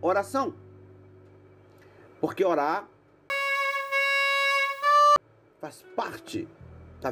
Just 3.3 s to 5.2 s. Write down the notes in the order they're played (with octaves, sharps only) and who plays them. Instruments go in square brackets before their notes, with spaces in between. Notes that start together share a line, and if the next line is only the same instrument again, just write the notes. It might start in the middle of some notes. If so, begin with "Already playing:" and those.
Already playing: [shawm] C#5
C#5
D5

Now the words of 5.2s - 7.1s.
faz parte da